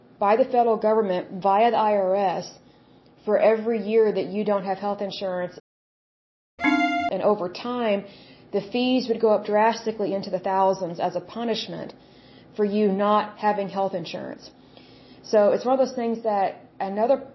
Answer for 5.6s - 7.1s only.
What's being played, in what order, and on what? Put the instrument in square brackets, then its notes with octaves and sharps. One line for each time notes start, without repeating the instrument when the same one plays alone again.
[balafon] C4 D4 D#4 [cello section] F5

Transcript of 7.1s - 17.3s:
And over time, the fees would go up drastically into the thousands as a punishment for you not having health insurance. So it's one of those things that another